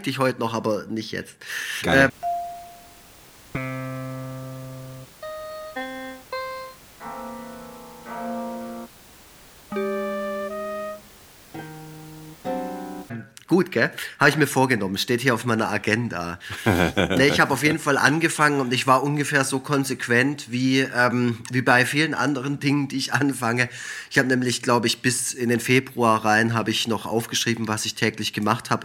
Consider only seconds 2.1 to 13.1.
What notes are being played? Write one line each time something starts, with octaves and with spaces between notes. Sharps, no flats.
F5
C3
D#5
C4
C5
E3 A3 A#3 C4
A#2 F3 A3 A#3
G#3 G4 D5
D#5
D#3 G5
F#3 G3 C4 D4